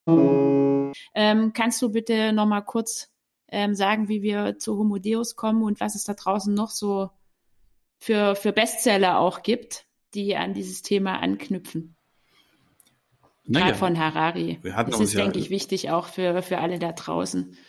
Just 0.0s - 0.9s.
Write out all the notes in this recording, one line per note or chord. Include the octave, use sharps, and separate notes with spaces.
E3
C#3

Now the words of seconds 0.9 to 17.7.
Ähm, kannst du bitte noch mal kurz ähm, sagen, wie wir zu Homo Deus kommen und was es da draußen noch so für, für Bestseller auch gibt, die an dieses Thema anknüpfen? Naja, Gerade von Harari. Wir hatten das uns ist, ja, denke ich, wichtig auch für, für alle da draußen.